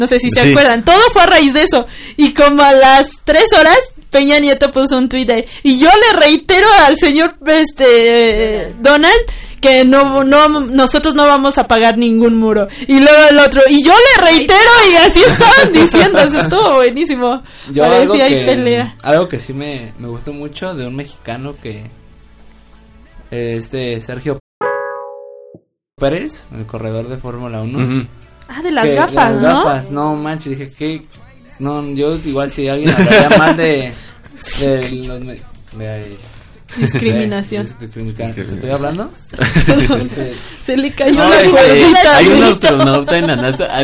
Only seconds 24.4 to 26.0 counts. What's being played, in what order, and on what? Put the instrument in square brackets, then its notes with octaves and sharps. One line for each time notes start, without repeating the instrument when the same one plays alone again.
[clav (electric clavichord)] G#4 B4 C#5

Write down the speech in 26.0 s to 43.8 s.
Pérez, el corredor de Fórmula 1. Ujú. Ah, de las que- gafas, de las ¿no? gafas. No manches, dije que no, yo igual si alguien hablaría mal de de los de- Discriminación. de- discriminación. ¿Te estoy hablando? Dice, Se le cayó No, la cuerdita. hay un astronauta en la NASA. Ah,